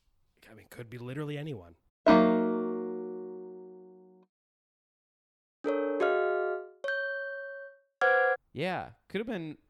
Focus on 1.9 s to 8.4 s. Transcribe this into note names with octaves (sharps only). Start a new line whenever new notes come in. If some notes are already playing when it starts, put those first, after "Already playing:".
F#3 A#3 D#4 E5
D4 A4 A#4 C#5
F#4 G#4 D#5 F5 F6
C#5 G6
B4 C5 F#5 D6 F6 G#6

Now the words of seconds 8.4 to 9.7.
Yeah, could have been.